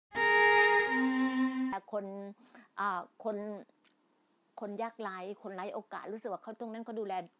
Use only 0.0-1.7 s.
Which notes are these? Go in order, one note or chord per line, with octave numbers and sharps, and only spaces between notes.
G#4 A#4
C4